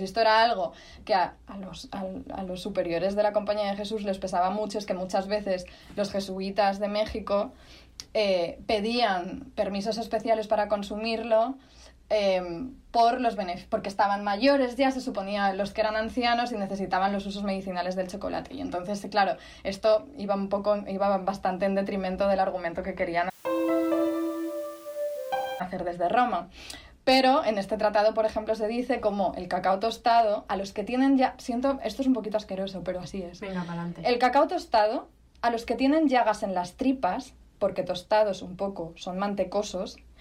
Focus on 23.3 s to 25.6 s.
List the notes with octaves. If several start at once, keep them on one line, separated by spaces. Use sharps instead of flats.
E4 C5
E5
D5
D5
C5
G5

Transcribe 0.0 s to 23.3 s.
Y esto era algo que a, a los, al- a los superiores de la Compañía de Jesús les pesaba mucho, es que muchas veces los jesuitas de México eh, pedían permisos especiales para consumirlo eh, por los porque estaban mayores ya, se suponía los que eran ancianos y necesitaban los usos medicinales del chocolate. Y entonces, claro, esto iba un poco, iba bastante en detrimento del argumento que querían